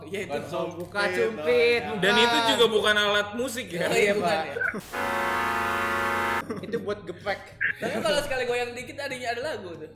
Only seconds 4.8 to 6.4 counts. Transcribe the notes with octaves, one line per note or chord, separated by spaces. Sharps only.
F#2 A3 B3 C#4 F4